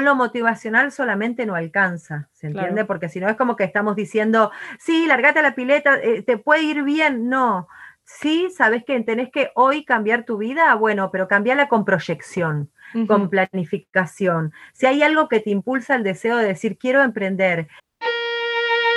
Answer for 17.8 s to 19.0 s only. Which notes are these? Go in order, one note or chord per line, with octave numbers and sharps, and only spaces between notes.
A#4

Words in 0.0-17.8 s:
lo motivacional solamente no alcanza, ¿se entiende? Porque si no es como que estamos diciendo, sí, largate a la pileta, eh, te puede ir bien. No, sí, sabes que tenés que hoy cambiar tu vida, bueno, pero cambiarla con proyección con planificación. Si hay algo que te impulsa el deseo de decir, quiero emprender,